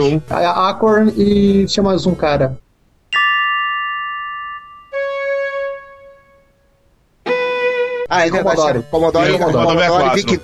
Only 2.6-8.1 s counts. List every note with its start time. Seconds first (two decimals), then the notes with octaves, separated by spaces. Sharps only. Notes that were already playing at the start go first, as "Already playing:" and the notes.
3.13 D6 A6 B6 F7
4.94 C#5
7.26 B4